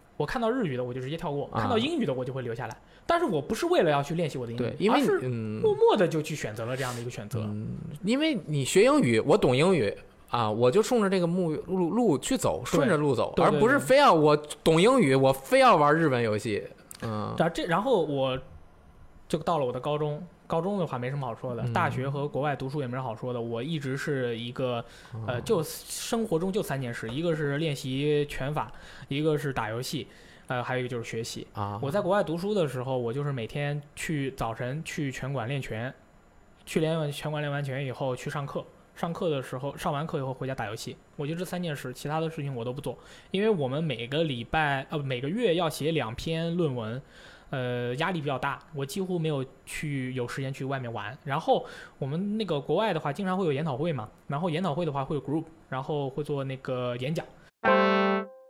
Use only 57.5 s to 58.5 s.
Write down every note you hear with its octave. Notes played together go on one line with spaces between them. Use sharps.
G3 A3 C5 G5